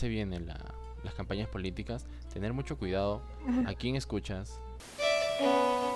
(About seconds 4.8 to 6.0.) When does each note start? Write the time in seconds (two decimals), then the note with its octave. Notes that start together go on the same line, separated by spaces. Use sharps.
4.98 D5 E5
5.38 B3 C#4